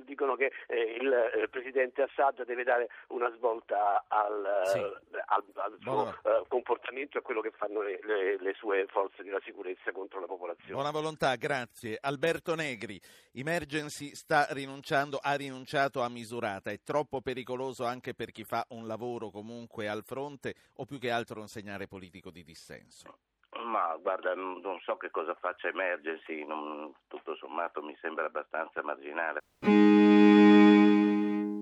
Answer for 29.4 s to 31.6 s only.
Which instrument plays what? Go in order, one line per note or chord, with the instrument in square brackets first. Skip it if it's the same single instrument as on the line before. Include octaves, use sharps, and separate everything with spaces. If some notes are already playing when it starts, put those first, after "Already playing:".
[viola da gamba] G#3 D#4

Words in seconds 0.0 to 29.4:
dicono che eh, il eh, presidente Assad deve dare una svolta al, Sì. al, al suo comportamento e a quello che fanno le, le- le sue forze della sicurezza contro la popolazione. Buona volontà, grazie. Alberto Negri, Emergency sta rinunciando, ha rinunciato a misurata, è troppo pericoloso anche per chi fa un lavoro comunque al fronte o più che altro un segnale politico di dissenso? Ma guarda, non so che cosa faccia Emergency, non- tutto sommato mi sembra abbastanza marginale